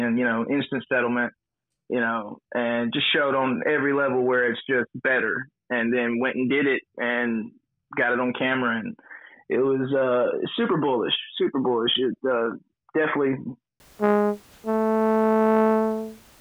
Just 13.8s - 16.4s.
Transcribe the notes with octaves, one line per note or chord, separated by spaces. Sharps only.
G#3
A3